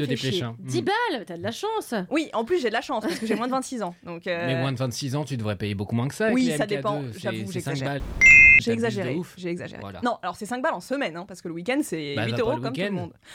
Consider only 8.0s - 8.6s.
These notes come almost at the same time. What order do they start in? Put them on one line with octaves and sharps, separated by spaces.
C7 E7 D#7